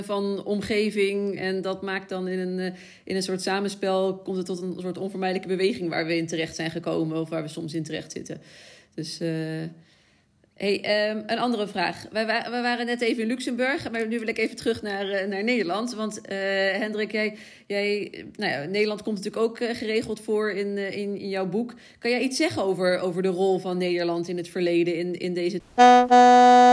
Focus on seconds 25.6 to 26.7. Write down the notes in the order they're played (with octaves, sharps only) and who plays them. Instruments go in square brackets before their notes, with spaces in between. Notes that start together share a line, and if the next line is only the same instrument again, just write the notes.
[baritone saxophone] B3
B3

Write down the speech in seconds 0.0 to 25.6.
van omgeving. En dat maakt dan in een, eh, in een soort samenspel, komt het tot een soort onvermijdelijke beweging waar we in terecht zijn gekomen of waar we soms in terecht zitten. Dus uh, Hey, um, een andere vraag. Wij, waren net even in Luxemburg, maar nu wil ik even terug naar, uh, naar Nederland. Want uh, Hendrik, jij, jij, nou ja, Nederland komt natuurlijk ook uh, geregeld voor in, in, in jouw boek. Kan jij iets zeggen over, over de rol van Nederland in het verleden in, in deze